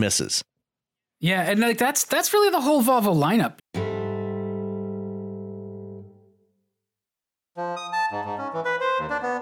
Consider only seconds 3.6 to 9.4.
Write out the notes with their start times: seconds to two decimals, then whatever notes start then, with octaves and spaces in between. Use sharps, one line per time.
3.74 G#2 G3 A3
7.57 F3
7.76 D#6
7.93 A5
8.11 G#2
8.25 G#2
8.38 C#4
8.53 E3
8.65 B4
8.80 C5
8.99 D#2
9.10 D4
9.22 B3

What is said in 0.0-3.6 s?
misses. Yeah, and like that's that's really the whole Volvo lineup.